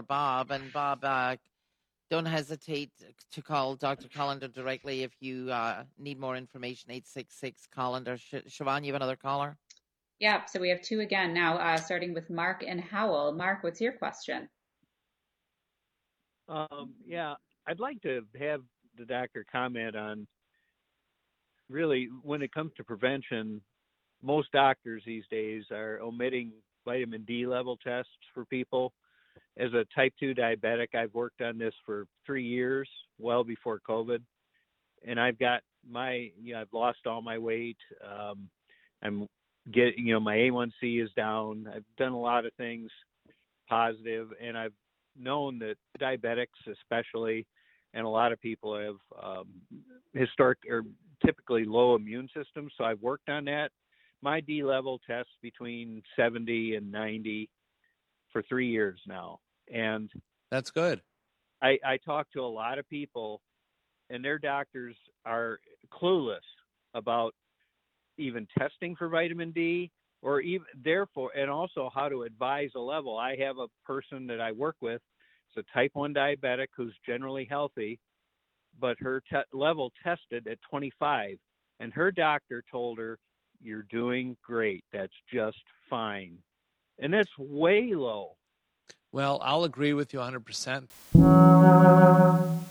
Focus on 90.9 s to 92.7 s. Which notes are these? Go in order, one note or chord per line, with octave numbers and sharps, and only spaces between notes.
E3 F#3 C#4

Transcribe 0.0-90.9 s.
Bob. And Bob, uh, don't hesitate to call Dr. Kolender directly if you uh, need more information. 866 Kolender. Sh- Siobhan, you have another caller? Yeah, so we have two again now, uh, starting with Mark and Howell. Mark, what's your question? Um, yeah, I'd like to have the doctor comment on really when it comes to prevention. Most doctors these days are omitting vitamin D level tests for people as a type 2 diabetic, I've worked on this for three years, well before COVID. And I've got my, you know, I've lost all my weight. Um, I'm getting, you know, my A1C is down. I've done a lot of things positive, and I've known that diabetics, especially, and a lot of people have um, historic or typically low immune systems. So I've worked on that. My D level tests between 70 and 90 for three years now, and that's good. I, I talk to a lot of people, and their doctors are clueless about even testing for vitamin D or even therefore and also how to advise a level. I have a person that I work with, it's a type 1 diabetic who's generally healthy but her te- level tested at 25, and her doctor told her, "You're doing great. That's just fine," and that's way low. Well, I'll agree with you 100%.